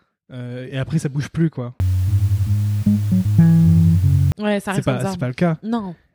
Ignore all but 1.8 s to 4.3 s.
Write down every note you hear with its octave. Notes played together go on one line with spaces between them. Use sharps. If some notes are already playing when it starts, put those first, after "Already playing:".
Already playing: F#2
G#2
G#2
G#2 G#3
F#3
G#2
E3
F#2
C#3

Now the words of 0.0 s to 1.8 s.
euh, et après ça bouge plus, quoi.